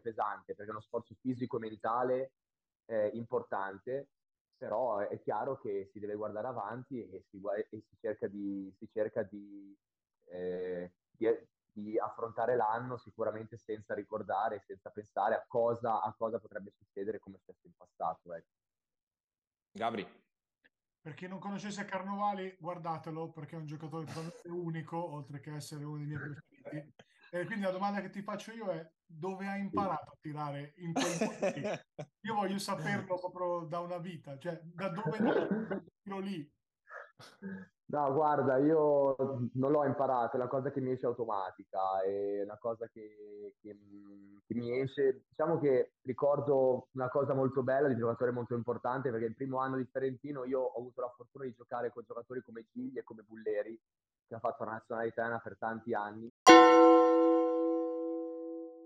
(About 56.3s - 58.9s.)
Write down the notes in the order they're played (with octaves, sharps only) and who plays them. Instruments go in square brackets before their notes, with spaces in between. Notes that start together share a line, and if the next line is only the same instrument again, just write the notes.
[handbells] E4 B4 F#5 C6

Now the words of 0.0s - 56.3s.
è pesante perché è uno sforzo fisico e mentale eh, importante però è chiaro che si deve guardare avanti e si, e si cerca di, si cerca di, eh, di di affrontare l'anno sicuramente senza ricordare, senza pensare a cosa, a cosa potrebbe succedere come è stato in passato. Ecco. Gabri. Per chi non conoscesse Carnovali, guardatelo perché è un giocatore totalmente unico, oltre che essere uno dei miei preferiti. E quindi la domanda che ti faccio io è dove hai imparato a tirare in quel modo Io voglio saperlo proprio da una vita, cioè da dove tiro lì. No, guarda, io non l'ho imparato, è una cosa che mi esce automatica, è una cosa che, che, che mi esce. Diciamo che ricordo una cosa molto bella di un giocatore molto importante, perché il primo anno di Ferentino io ho avuto la fortuna di giocare con giocatori come Gigli e come Bulleri, che ha fatto la nazionale italiana per tanti anni.